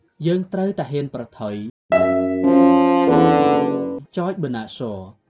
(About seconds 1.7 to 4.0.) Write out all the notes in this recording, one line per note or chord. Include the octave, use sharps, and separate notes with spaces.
F#2 E5
F3 C#4
E2 D3 B4
F#1